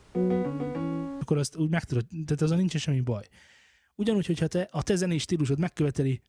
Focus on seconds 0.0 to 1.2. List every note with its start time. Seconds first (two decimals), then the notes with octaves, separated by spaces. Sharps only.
0.15 F#3 B3
0.30 B3
0.45 D3 C#4
0.60 B3
0.75 E3 C#4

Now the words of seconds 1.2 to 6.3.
akkor azt úgy meg tudod, tehát azon nincs semmi baj. Ugyanúgy, hogyha te, a te zenés stílusod megköveteli,